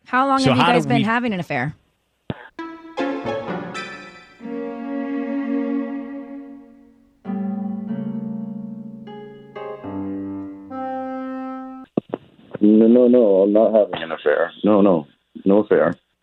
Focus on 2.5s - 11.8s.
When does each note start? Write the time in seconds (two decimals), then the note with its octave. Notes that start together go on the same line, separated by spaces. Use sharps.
2.59 E4
2.97 C#4 F4 A4 C5 G#5
3.24 G#1 A#2 A4 C#5 G#5
3.47 C#3 F3 G3 D4 F#4
3.74 E6 G6 A6 B6 D7 D#7
4.40 A#3 C#4
7.25 A2 G3 B3
7.87 C#3 A3 A#3
9.07 G#4
9.55 G4 G#4 C5 C#5 D#5
9.83 G2
10.70 C4